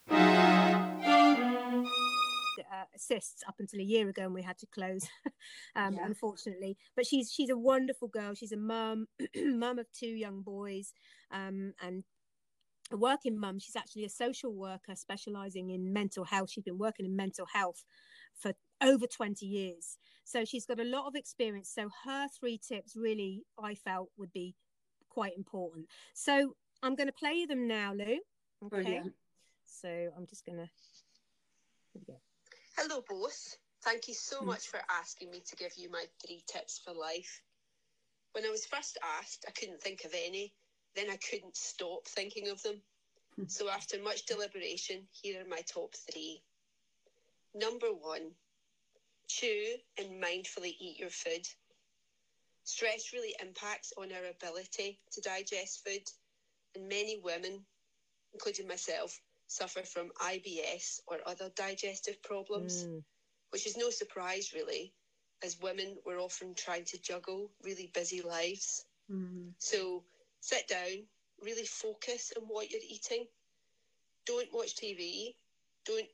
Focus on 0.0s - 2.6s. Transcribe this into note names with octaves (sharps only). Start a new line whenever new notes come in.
F#3 D#4 F4 G#4 E5 F#5
D4 F5 G5
B3
D#6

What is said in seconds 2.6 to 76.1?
uh, assists up until a year ago, and we had to close, um, Yeah. unfortunately. But she's she's a wonderful girl. She's a mum, mum of two young boys, um, and a working mum. She's actually a social worker specializing in mental health. She's been working in mental health for over 20 years. So she's got a lot of experience. So her three tips really, I felt, would be quite important. So I'm going to play them now, Lou. Okay. Brilliant. So I'm just going to. Here we go. Hello, both. Thank you so Mm. much for asking me to give you my three tips for life. When I was first asked, I couldn't think of any. Then I couldn't stop thinking of them. Mm. So, after much deliberation, here are my top three. Number one, chew and mindfully eat your food. Stress really impacts on our ability to digest food, and many women, including myself, suffer from IBS or other digestive problems Mm, which is no surprise really, as women we're often trying to juggle really busy lives. Mm. So sit down, really focus on what you're eating. Don't watch TV. Don't